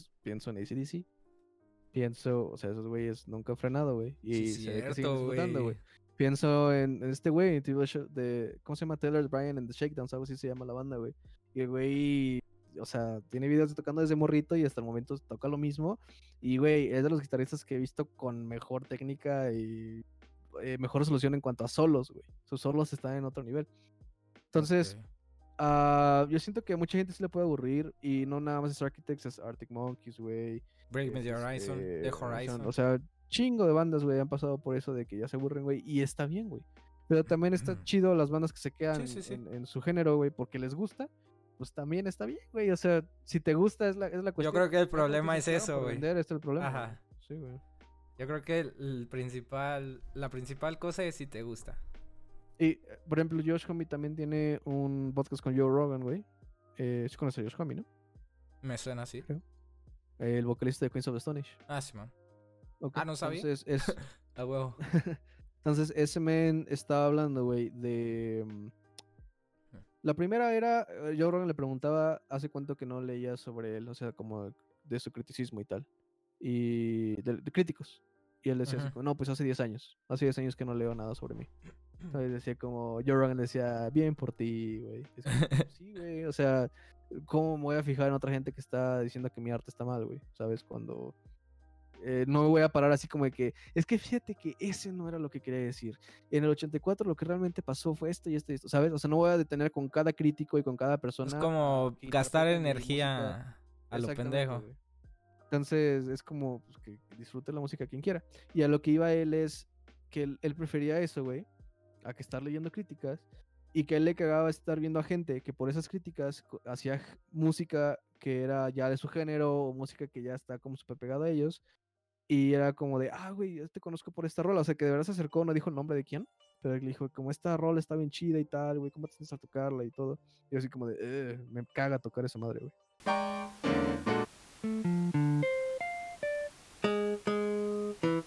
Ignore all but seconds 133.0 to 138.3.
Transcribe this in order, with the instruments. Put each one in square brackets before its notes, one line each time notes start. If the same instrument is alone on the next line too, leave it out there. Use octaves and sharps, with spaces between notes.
[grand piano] G#3 D5 G5 A#5 C#6
E2 D3 G#3 A#3 C#4 D4
A#2 G#3 D4 F#4 A4
[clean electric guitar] A3
F3
D3
C5
F5
D5
[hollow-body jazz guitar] G#3
G#3
E3